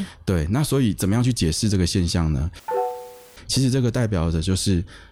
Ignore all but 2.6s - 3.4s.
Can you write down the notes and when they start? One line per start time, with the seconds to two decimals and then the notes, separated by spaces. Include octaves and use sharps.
2.68 A5
2.71 B4
2.74 G4
2.77 F#5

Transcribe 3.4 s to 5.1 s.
其实这个代表着就是，